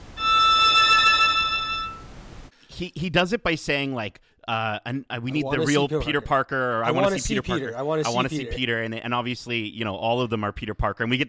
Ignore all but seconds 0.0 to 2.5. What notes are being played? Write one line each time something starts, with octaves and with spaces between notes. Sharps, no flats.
E6 A6